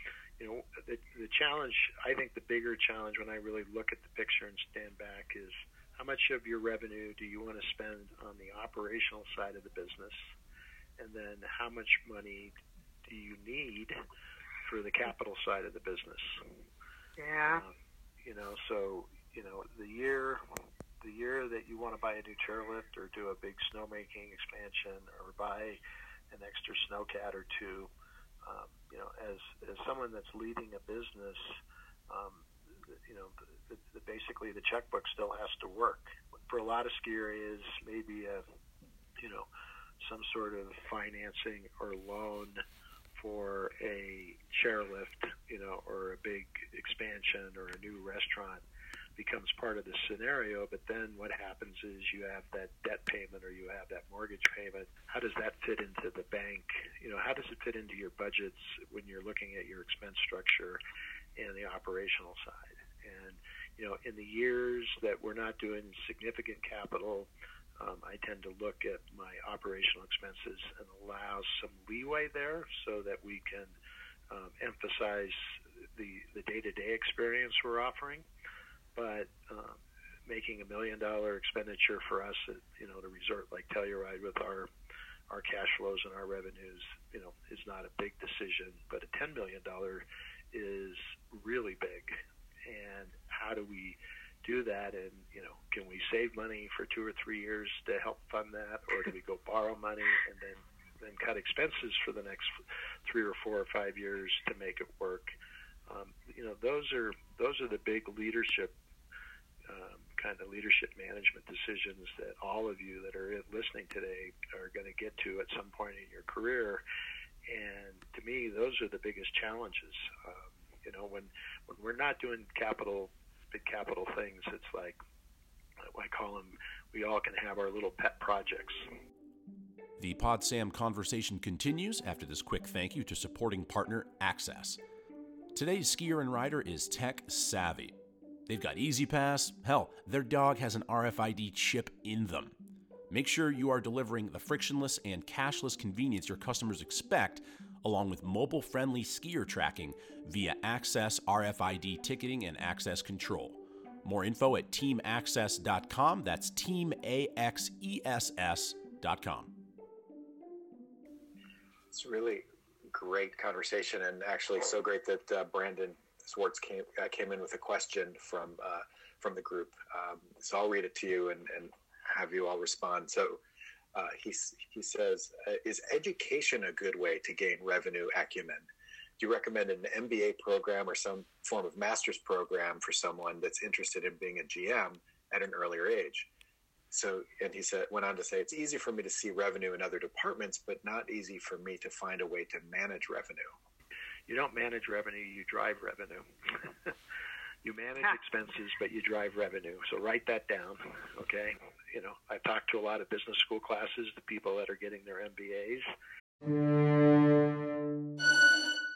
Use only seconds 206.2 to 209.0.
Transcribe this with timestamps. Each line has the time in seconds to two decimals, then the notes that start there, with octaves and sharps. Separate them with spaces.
206.46 D3
208.21 F#6